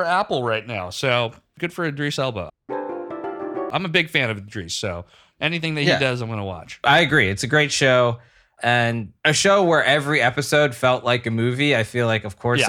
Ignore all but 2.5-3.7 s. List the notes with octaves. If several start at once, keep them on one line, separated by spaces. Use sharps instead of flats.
D4 G4 A4 B4 C5 G#5
F4 F5
E4 D5 E5
G4 F5 A5
D#4 F4 G4 D5
E4 F#4 G4 C#5 D5